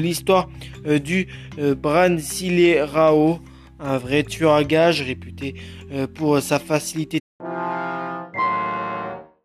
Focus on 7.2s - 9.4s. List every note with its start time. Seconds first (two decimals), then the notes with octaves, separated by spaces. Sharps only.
7.41 C3 E3 F3
8.34 A1 D#2 F#3 C6 B6 C7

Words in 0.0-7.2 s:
l'histoire euh, du euh, un vrai tueur à gage réputé euh, pour sa facilité